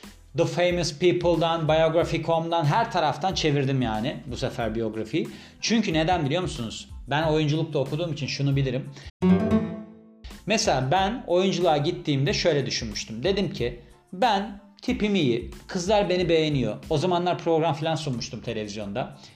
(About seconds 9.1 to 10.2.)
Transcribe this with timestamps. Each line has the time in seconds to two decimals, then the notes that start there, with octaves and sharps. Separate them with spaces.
9.22 F#3
9.29 G2 G3
9.40 A3
9.51 E3 A3